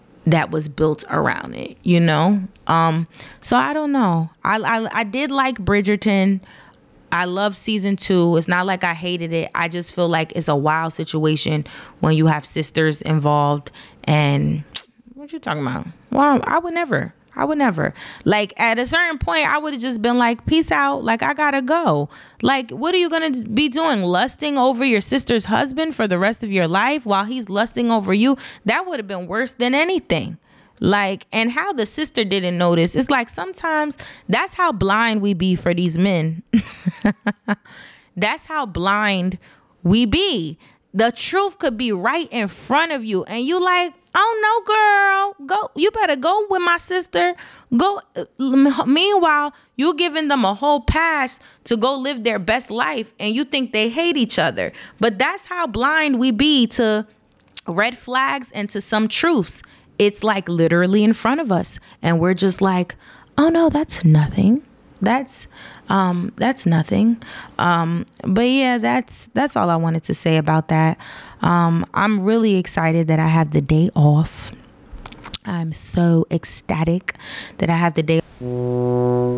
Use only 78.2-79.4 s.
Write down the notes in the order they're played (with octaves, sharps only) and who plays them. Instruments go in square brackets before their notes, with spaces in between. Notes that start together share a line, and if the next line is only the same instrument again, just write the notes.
[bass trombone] B2